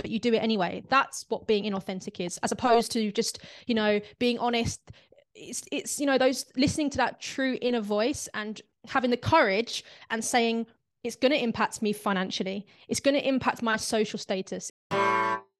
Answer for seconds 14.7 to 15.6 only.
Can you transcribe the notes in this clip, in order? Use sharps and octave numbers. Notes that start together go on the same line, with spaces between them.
A2 G3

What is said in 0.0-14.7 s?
but you do it anyway that's what being inauthentic is as opposed to just you know being honest. It's it's you know those listening to that true inner voice and having the courage and saying it's going to impact me financially. It's going to impact my social status.